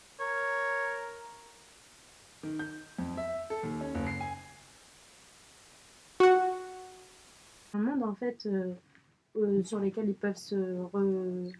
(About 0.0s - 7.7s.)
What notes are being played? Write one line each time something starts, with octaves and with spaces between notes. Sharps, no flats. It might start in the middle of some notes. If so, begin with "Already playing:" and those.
A#4 C#5
D#3
G6
F2
E5
A4
D#2
C#4
F#1
C7
G#5
F#4 F#5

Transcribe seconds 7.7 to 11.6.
le monde en fait sur lesquels ils peuvent se,